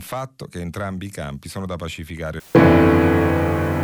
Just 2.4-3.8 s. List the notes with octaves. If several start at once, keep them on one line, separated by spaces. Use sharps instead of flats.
G1 F2 D3 E3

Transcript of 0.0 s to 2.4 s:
fatto che entrambi i campi sono da pacificare